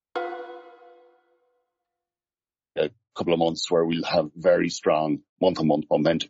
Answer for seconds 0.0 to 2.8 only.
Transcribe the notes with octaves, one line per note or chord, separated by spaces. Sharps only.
F4 B4 F#5